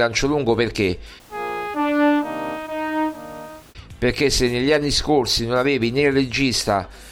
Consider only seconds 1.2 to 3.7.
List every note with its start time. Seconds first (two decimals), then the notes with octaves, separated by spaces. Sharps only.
1.31 A#2 F3 A#3 G#4
1.76 D4
2.21 C3 D#3 A#3 D4 D#4
2.67 D#4
3.12 D#3 A#3 D4 D#4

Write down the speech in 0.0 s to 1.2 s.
lancio lungo perché?